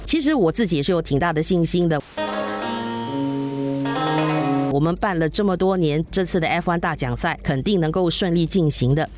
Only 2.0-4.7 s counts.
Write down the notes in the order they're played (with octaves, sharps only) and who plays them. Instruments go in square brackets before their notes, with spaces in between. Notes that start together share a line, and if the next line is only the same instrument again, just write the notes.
[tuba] G#2 [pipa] D#4
[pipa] C4
C#4
C4
[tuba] A#2 [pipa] A#3
[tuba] C#3
C#3
[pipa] A#3
[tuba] D#3 [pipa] C4
[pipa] A#3
G#3
F#3
[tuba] C#3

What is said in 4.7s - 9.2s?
我们办了这么多年，这次的 F1 大奖赛肯定能够顺利进行的。